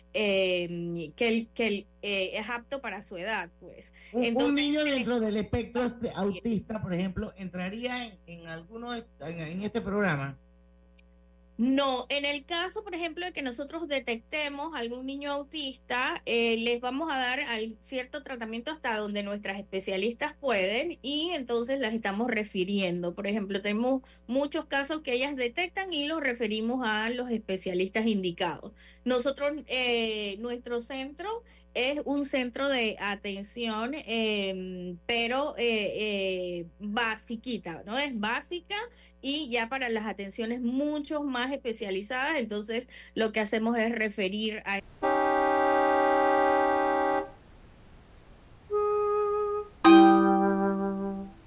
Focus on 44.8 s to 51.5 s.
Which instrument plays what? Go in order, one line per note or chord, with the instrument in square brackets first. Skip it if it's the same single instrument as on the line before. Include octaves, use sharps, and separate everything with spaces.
[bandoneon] C#4 D#4 G4
[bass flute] G#4
[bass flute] G3 [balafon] E4 [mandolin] G5 D#6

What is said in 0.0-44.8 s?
eh, que, que eh, es apto para su edad, pues. un niño dentro del espectro autista, por ejemplo, entraría en, en alguno en este programa. No, en el caso, por ejemplo, de que nosotros detectemos algún niño autista, eh, les vamos a dar cierto tratamiento hasta donde nuestras especialistas pueden y entonces las estamos refiriendo. Por ejemplo, tenemos muchos casos que ellas detectan y los referimos a los especialistas indicados. Nosotros, eh, nuestro centro es un centro de atención, em, pero eh, basiquita, ¿no? Es básica y ya para las atenciones mucho más especializadas, entonces lo que hacemos es referir a